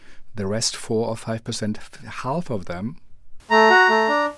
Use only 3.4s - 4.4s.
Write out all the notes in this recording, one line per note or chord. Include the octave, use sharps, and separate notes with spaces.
A3 A#5
F#4
A3
D4